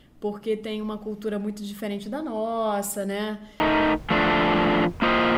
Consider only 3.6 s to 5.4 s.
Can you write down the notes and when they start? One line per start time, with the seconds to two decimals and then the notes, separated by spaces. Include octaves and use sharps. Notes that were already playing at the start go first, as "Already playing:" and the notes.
Already playing: A3 D#4 A#4
4.10 F3 A3 D4
5.02 A#3 F4 C5 D#5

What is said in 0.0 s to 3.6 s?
porque tem uma cultura muito diferente da nossa, né?